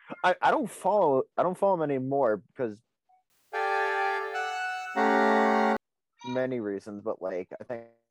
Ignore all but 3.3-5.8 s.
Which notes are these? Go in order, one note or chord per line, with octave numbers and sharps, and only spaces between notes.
G4 A4 D5 F5 G5 G#5
F#5 E6 F#6
A3 C#4 G4 F5 F#5 A#5